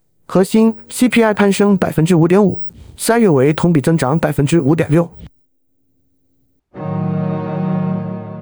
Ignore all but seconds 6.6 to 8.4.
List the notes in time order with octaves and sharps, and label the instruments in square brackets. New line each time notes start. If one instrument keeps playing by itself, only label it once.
[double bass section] A2 D#3 F#3